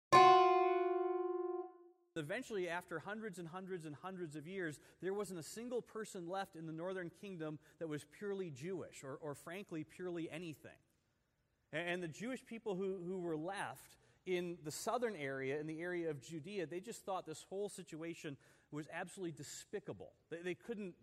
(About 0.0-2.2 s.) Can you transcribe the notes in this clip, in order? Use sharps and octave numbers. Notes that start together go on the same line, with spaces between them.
F4 F#4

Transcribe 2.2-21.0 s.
eventually, after hundreds and hundreds and hundreds of years, there wasn't a single person left in the northern kingdom that was purely Jewish or, or frankly, purely anything. And, and the Jewish people who, who were left in the southern area, in the area of Judea, they just thought this whole situation was absolutely despicable. They, they, couldn't,